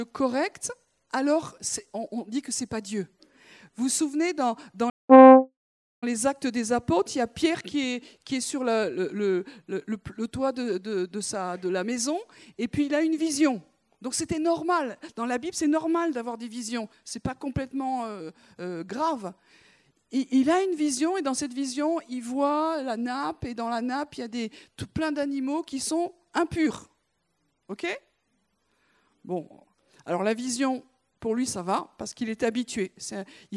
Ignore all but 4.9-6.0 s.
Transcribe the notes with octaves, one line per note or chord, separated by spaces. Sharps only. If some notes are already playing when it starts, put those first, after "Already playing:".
C4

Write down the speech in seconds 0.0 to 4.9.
correct, alors on, dit que c'est pas Dieu. Vous vous souvenez, dans,